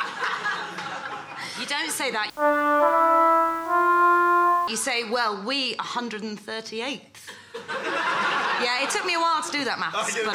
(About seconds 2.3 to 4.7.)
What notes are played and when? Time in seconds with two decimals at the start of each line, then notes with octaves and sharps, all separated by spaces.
2.39 D4
2.82 E4
3.68 F4